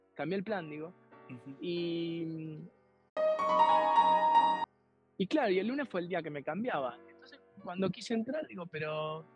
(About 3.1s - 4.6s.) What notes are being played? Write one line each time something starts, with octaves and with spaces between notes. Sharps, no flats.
D#5
C#6
B5
A#5
G#5
A#5
A#5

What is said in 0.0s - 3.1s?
cambié el plan, digo. y,